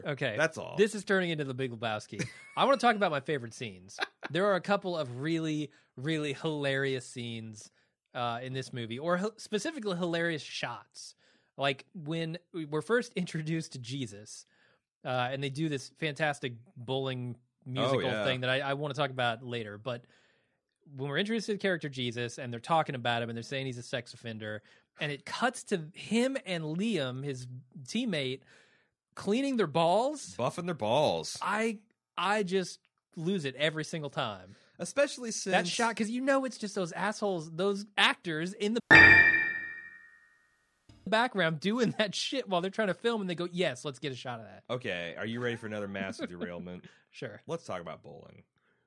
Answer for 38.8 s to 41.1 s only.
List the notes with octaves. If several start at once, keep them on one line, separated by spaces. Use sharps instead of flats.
A6 A#6 D7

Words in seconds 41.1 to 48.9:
background doing that shit while they're trying to film, and they go, "Yes, let's get a shot of that." Okay, are you ready for another massive derailment? Sure. Let's talk about bowling.